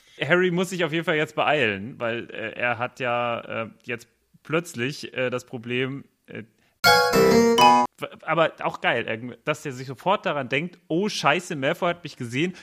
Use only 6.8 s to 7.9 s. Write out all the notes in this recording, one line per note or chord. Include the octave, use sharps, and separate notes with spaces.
B4 C#5 F5 F#5 G#5 F6
C2 E3 E5
A#3
B2 G#5 B5